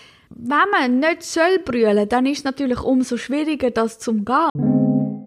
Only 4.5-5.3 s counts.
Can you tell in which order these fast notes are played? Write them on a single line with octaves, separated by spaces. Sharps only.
D3 B3 G#3 C4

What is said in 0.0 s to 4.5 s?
wenn man nicht soll brüllen, dann ist es natürlich umso schwieriger, das zu umgehen.